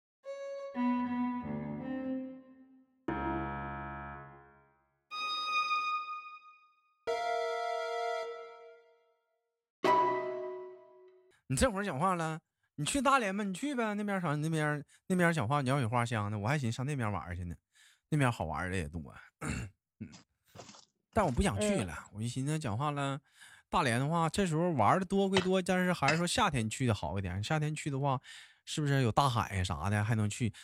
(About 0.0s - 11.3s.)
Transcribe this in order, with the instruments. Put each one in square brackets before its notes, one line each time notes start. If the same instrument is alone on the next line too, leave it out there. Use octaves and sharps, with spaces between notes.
[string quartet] C#5
B3
B3
D2
C4
[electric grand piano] C#2 [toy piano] E4
[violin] D#6
[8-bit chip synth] A#4 E5 F5
[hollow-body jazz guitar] F#4 D#5 E5 G#5 B5